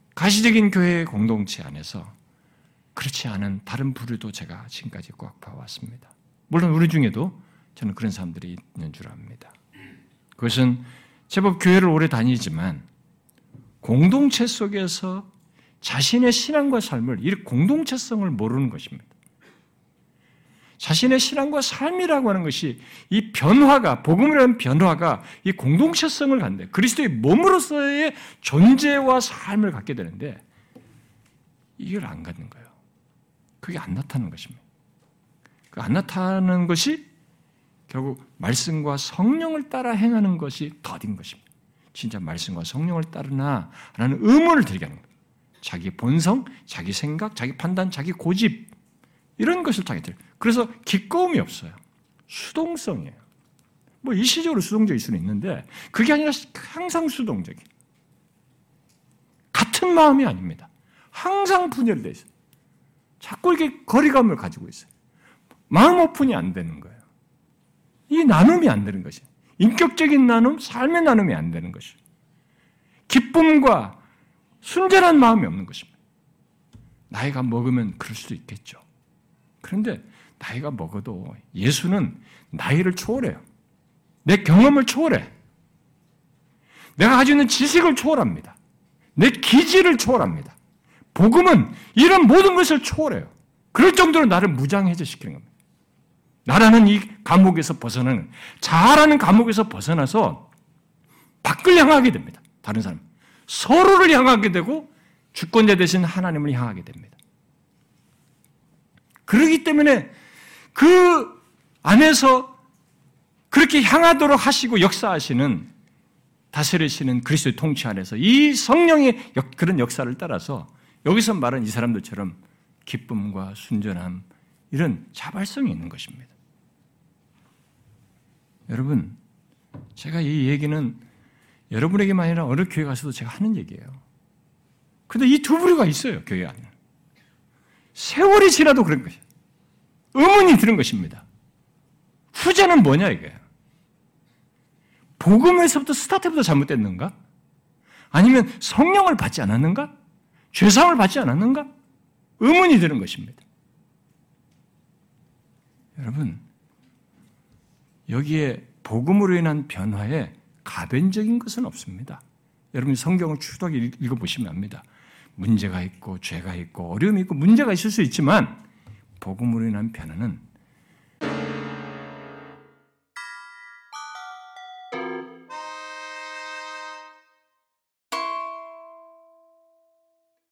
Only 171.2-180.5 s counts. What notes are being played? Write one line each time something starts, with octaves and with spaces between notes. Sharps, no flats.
E2 C#3 A3 A#3 D4 D#4
B5 D6 F6 G#6 A#6 B6
A5 D6 D#6 F#6
F#5 D6 F6
F#5
E3 C4 F4 F#4 A#4 B4
D#4 C5
E4 C6 C#6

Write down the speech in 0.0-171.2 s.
가시적인 교회 공동체 안에서 그렇지 않은 다른 부류도 제가 지금까지 꽉 봐왔습니다. 물론 우리 중에도 저는 그런 사람들이 있는 줄 압니다. 그것은 제법 교회를 오래 다니지만 공동체 속에서 자신의 신앙과 삶을 이 공동체성을 모르는 것입니다. 자신의 신앙과 삶이라고 하는 것이 이 변화가 복음이라는 변화가 이 공동체성을 갖는데 그리스도의 몸으로서의 존재와 삶을 갖게 되는데 이걸 안 갖는 거예요. 그게 안 나타나는 것입니다. 그안 나타나는 것이 결국 말씀과 성령을 따라 행하는 것이 더딘 것입니다. 진짜 말씀과 성령을 따르나? 라는 의문을 들게 하는 거예요. 자기 본성, 자기 생각, 자기 판단, 자기 고집, 이런 것을 타겟을. 그래서 기꺼움이 없어요. 수동성이에요. 뭐 일시적으로 수동적일 수는 있는데 그게 아니라 항상 수동적인. 같은 마음이 아닙니다. 항상 분열되어 있어요. 자꾸 이렇게 거리감을 가지고 있어요. 마음 오픈이 안 되는 거예요. 이 나눔이 안 되는 것이에요. 인격적인 나눔, 삶의 나눔이 안 되는 것이에요. 기쁨과 순전한 마음이 없는 것입니다. 나이가 먹으면 그럴 수도 있겠죠. 그런데 나이가 먹어도 예수는 나이를 초월해요. 내 경험을 초월해. 내가 가지고 있는 지식을 초월합니다. 내 기질을 초월합니다. 복음은 이런 모든 것을 초월해요. 그럴 정도로 나를 무장해제 시키는 겁니다. 나라는 이 감옥에서 벗어나는, 자아라는 감옥에서 벗어나서 밖을 향하게 됩니다. 다른 사람. 서로를 향하게 되고 주권자 대신 하나님을 향하게 됩니다. 그러기 때문에 그 안에서 그렇게 향하도록 하시고 역사하시는 다스리시는 그리스도의 통치 안에서 이 성령의 그런 역사를 따라서 여기서 말한 이 사람들처럼 기쁨과 순전함 이런 자발성이 있는 것입니다. 여러분, 제가 이 얘기는 여러분에게만 아니라 어느 교회 가서도 제가 하는 얘기예요. 근데 이두 부류가 있어요, 교회 안에. 세월이 지나도 그런 것이에요. 의문이 드는 것입니다. 후자는 뭐냐, 이게? 복음에서부터 스타트부터 잘못됐는가? 아니면 성령을 받지 않았는가? 죄상을 받지 않았는가? 의문이 드는 것입니다. 여러분, 여기에 복음으로 인한 변화에 가변적인 것은 없습니다. 여러분 성경을 추하게 읽어보시면 압니다. 문제가 있고 죄가 있고 어려움이 있고 문제가 있을 수 있지만 복음으로 인한 변화는